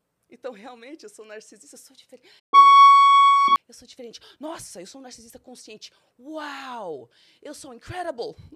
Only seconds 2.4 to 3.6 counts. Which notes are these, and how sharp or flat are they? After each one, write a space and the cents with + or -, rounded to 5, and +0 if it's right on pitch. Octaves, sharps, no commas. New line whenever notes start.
C#6 +10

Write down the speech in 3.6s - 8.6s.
Eu sou diferente. Nossa, eu sou um narcisista consciente. Uau! Eu sou incredible!